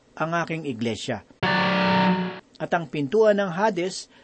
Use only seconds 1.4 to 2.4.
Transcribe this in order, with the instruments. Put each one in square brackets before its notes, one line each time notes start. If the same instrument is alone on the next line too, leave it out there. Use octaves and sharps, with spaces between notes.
[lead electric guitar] F#3 D5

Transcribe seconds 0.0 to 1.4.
ang aking iglesia,